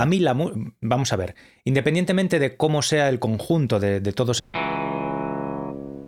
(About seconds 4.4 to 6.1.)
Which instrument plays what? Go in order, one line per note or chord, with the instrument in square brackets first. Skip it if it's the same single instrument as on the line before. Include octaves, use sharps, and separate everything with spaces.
[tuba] C#2 [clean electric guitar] E3 F#3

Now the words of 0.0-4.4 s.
A mí la vamos a ver, independientemente de cómo sea el conjunto de, de todos